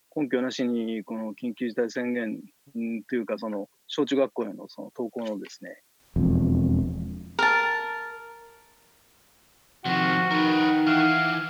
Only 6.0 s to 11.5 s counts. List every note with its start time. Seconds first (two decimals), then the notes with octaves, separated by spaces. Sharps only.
6.16 E1 F2
7.39 A#4 A5
9.86 C3 D#3 F3 F#4 F#5
10.31 D#3 A#4 B4
10.87 E3 F5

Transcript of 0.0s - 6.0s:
根拠なしにこの緊急事態宣言んというか、その小中学校へのその登校のですね、